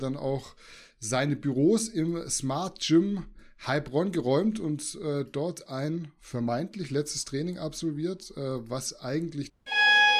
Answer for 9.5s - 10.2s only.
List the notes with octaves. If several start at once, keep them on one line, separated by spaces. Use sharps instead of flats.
G#5